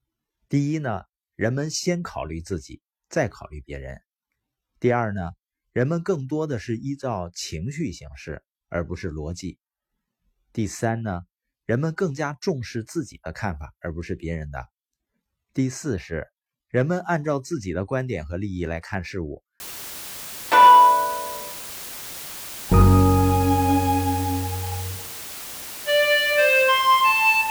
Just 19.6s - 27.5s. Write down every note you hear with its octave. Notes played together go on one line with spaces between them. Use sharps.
A3 D4 B4
F#1 F#2 C#4 A#4 G#5 D#6
D5
C5
C6
A5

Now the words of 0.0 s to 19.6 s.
第一呢，人们先考虑自己，再考虑别人。第二呢。人们更多的是依照情绪行事，而不是逻辑。第三呢，人们更加重视自己的看法，而不是别人的。第四是，人们按照自己的观点和利益来看事物，